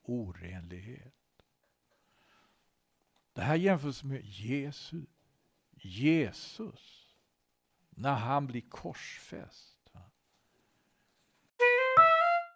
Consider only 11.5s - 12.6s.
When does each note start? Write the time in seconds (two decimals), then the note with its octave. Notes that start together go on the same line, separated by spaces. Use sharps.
11.60 B4
11.78 C5
11.97 E5 E6
12.21 F5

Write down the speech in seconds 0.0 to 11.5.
orenlighet. Det här jämförs med Jesus. Jesus, när han blir korsfäst.